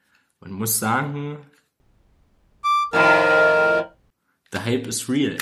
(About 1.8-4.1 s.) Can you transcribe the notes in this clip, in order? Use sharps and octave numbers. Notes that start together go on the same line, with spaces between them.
D6
F2 A2 D#3 A#4